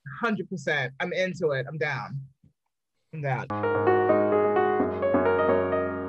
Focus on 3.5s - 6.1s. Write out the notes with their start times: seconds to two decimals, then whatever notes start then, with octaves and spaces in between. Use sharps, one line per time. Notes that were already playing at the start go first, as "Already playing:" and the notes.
Already playing: G#2
3.63 A#4
3.75 G#2
3.87 F#4
4.09 G#3 D#4
4.32 G#4
4.44 G#3
4.56 F#4
4.80 F#2
5.02 C#5
5.14 F#2
5.25 A#4
5.39 D#5
5.49 F#2 C#5
5.72 D#5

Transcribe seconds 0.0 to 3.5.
hundred percent. I'm into it. I'm down. I'm down.